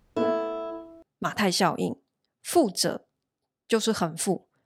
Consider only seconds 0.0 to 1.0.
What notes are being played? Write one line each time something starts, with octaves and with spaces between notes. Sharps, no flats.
A3 B3 E4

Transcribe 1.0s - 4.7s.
马太效应，富者。就是很富，